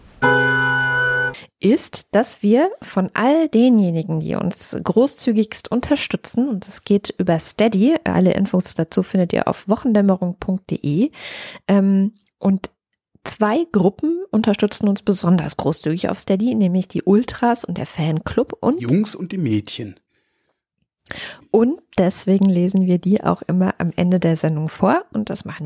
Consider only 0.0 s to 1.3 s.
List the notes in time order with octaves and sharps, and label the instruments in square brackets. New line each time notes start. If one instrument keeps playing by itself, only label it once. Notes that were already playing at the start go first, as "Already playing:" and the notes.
[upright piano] C3 G#4 B4 [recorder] F#6